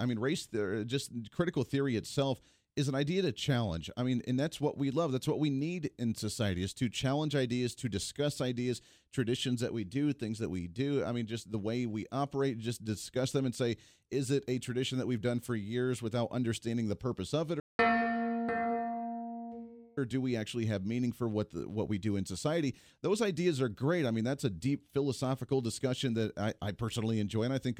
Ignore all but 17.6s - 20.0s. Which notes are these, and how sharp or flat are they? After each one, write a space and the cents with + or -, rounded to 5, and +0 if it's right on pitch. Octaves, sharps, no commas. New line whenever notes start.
A#3 -5
A#3 +0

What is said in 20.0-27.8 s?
or do we actually have meaning for what the, what we do in society? Those ideas are great. I mean, that's a deep philosophical discussion that I, I personally enjoy, and I think